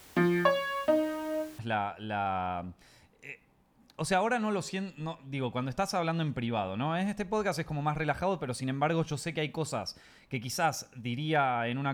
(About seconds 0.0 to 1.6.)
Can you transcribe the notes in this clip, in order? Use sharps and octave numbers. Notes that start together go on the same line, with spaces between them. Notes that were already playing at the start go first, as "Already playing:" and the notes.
F3
C#5
D#4